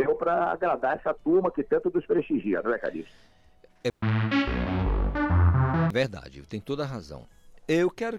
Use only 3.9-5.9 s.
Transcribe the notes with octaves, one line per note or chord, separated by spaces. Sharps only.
A2
C#4
B1
F#2
G1
D4
F2
C3
E3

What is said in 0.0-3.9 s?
eu, para agradar essa turma que tanto nos prestigia, não é, Calixto? É